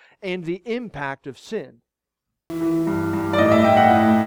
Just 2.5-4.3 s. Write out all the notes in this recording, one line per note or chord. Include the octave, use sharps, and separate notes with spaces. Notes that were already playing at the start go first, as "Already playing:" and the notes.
Already playing: E3 E5
E3
G2
G2
D5
A2 D#5
E5
A2 G5
F#5
A2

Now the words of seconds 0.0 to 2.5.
and the impact of sin.